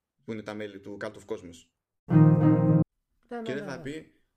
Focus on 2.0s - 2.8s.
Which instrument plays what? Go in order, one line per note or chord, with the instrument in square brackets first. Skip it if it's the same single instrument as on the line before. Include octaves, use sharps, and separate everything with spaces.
[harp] A#2 F3 C4 D#4 [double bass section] D#3
[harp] A#2 F3 C4 D#4 [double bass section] D#3